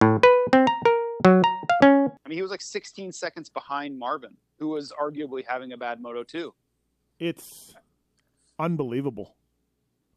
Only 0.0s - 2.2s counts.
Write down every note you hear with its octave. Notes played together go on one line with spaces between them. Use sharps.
A2
B4
C4
A#5
A#4
F#3
A#5
F5
C#4